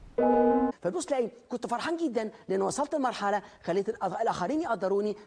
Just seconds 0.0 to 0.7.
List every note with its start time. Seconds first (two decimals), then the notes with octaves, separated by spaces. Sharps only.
0.18 B3 A#4 D#5 G#5
0.33 B3
0.50 C4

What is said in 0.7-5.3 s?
فتبص تلاقي كنت فرحان جدا لأن وصلت لمرحلة خليت الآخرين يقدروني.